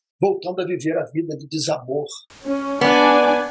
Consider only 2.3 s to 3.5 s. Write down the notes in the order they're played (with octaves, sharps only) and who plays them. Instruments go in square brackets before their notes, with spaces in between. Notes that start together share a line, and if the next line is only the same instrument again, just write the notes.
[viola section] C#4
[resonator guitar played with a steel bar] B3 [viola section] D4 D5 G#5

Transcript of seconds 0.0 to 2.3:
voltando a viver a vida de desabor